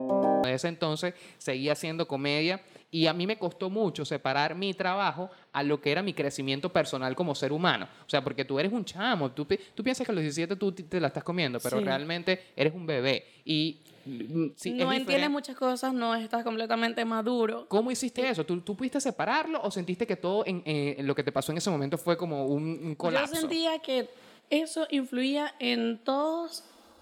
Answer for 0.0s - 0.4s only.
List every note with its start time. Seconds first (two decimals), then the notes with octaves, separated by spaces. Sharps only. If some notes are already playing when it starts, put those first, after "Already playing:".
Already playing: C3 D#5
0.09 G3
0.23 D#3 G5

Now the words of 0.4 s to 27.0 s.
de ese entonces seguía haciendo comedia y a mí me costó mucho separar mi trabajo a lo que era mi crecimiento personal como ser humano. O sea, porque tú eres un chamo, tú, tú piensas que a los 17 tú te la estás comiendo, pero Sí. realmente eres un bebé. Y sí, no entiendes muchas cosas, no estás completamente maduro. ¿Cómo hiciste eso? ¿Tú, ¿Tú pudiste separarlo o sentiste que todo en, eh, en lo que te pasó en ese momento fue como un, un colapso? Yo sentía que eso influía en todos,